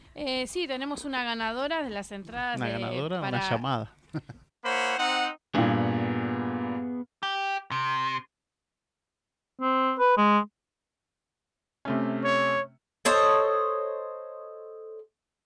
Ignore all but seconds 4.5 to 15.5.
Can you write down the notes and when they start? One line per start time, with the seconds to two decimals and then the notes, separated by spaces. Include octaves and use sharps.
4.64 A#3 E4 C5 C#5 F#5 B5
4.98 C4 D#4 F#5
5.55 G2 A#2 B3 G#4
7.23 G4
7.71 C3
9.61 C4
9.99 B4
10.17 G#3
11.85 C3 A3 C#4
12.24 C#5
13.05 A4 C5 C#5 D#5